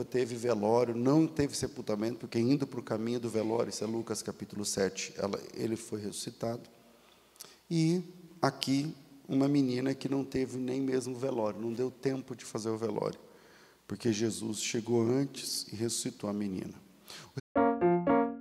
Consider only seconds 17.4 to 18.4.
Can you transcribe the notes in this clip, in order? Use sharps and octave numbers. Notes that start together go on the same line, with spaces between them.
A#3 C#4
F3
A#3 C#4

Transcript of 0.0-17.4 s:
teve velório, não teve sepultamento, porque indo para o caminho do velório, isso é Lucas capítulo 7, ela, ele foi ressuscitado. E aqui, uma menina que não teve nem mesmo velório, não deu tempo de fazer o velório, porque Jesus chegou antes e ressuscitou a menina. O